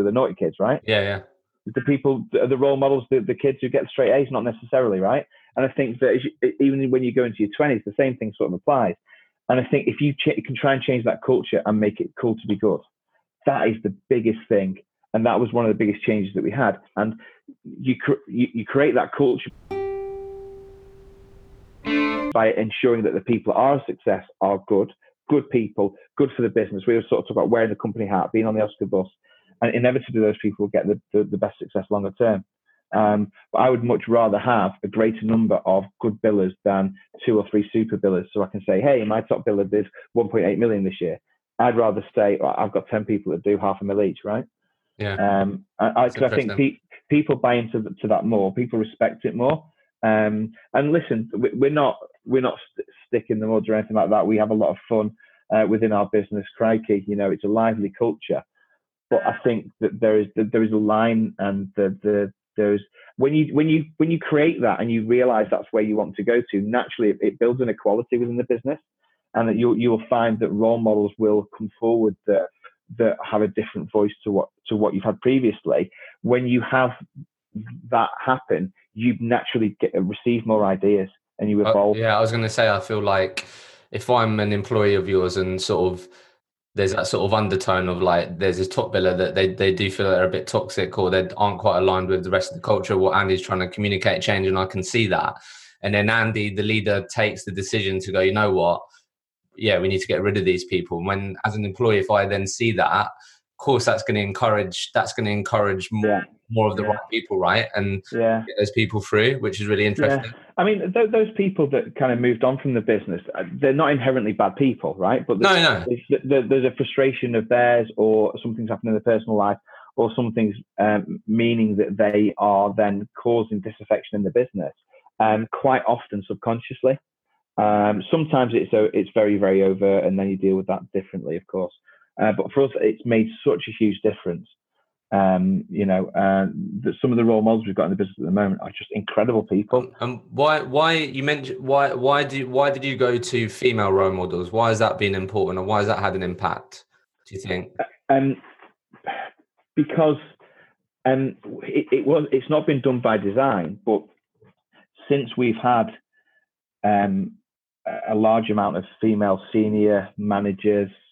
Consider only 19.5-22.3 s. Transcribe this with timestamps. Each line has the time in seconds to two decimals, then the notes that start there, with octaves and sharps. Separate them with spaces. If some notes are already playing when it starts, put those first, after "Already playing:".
19.71 G4
21.86 A3 D4 C5 D5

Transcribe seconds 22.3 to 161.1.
by ensuring that the people that are a success are good, good people, good for the business. We were sort of talking about wearing the company hat, being on the Oscar bus, and inevitably those people will get the, the, the best success longer term. Um, but I would much rather have a greater number of good billers than two or three super billers. So I can say, hey, my top biller did 1.8 million this year. I'd rather stay. I've got 10 people that do half a mil each, right? Yeah. Um, I, I, I think pe- people buy into to that more. People respect it more. Um, and listen, we're not we're not st- sticking the mud or anything like that. We have a lot of fun uh, within our business. Crikey, you know, it's a lively culture. But I think that there is there is a line, and the the there's when you when you when you create that and you realize that's where you want to go to naturally it, it builds an equality within the business and that you you will find that role models will come forward that that have a different voice to what to what you've had previously when you have that happen you naturally get receive more ideas and you uh, evolve. uh, yeah i was going to say i feel like if i'm an employee of yours and sort of there's that sort of undertone of like there's this top biller that they, they do feel they're a bit toxic or they aren't quite aligned with the rest of the culture what andy's trying to communicate change and i can see that. And then andy the leader takes the decision to go you know what? Yeah we need to get rid of these people. When as an employee if i then see that of course that's going to encourage that's going to encourage more yeah more of the yeah. right people, right? And yeah. get those people through, which is really interesting. Yeah. I mean, th- those people that kind of moved on from the business, uh, they're not inherently bad people, right? But no, no. There's, there's, a frustration of theirs, or something's happened in their personal life, or something's um, meaning that they are then causing disaffection in the business, um, quite often subconsciously. Um, sometimes it's so it's very very overt, and then you deal with that differently, of course. Uh, but for us, it's made such a huge difference um, you know, uh, the, some of the role models we've got in the business at the moment are just incredible people. And why, why you mentioned why, why did why did you go to female role models? Why has that been important, and why has that had an impact Do you think? Um, because um, it, it was it's not been done by design, but since we've had um, a large amount of female senior managers,